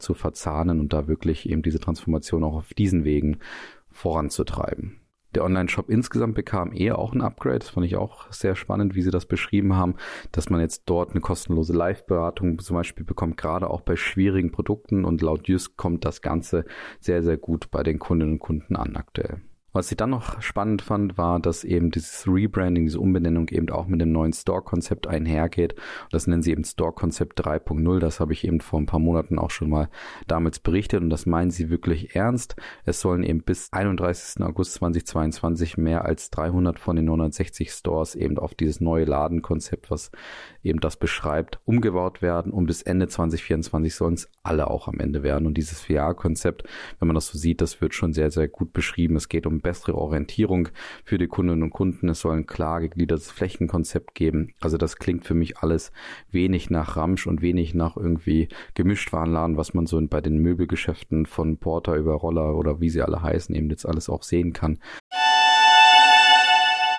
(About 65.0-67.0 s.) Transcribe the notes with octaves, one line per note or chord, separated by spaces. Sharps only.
F#5 A5